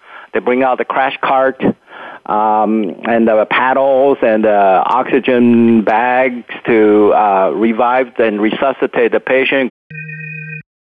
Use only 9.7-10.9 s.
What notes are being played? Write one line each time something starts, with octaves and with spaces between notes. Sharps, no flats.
D#3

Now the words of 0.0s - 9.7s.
They bring out the crash cart um, and the paddles and the oxygen bags to uh, revive and resuscitate the patient